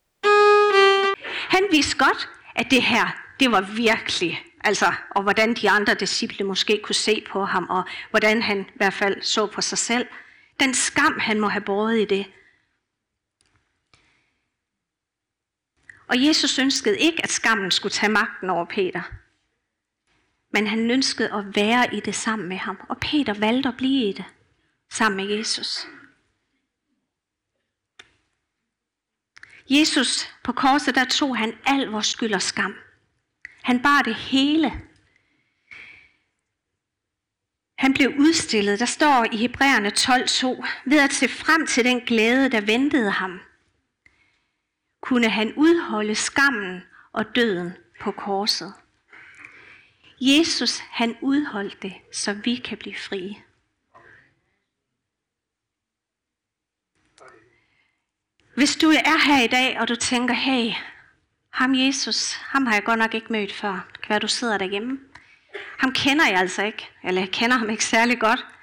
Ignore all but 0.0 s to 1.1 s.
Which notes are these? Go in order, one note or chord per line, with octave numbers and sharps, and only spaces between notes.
G#4
G4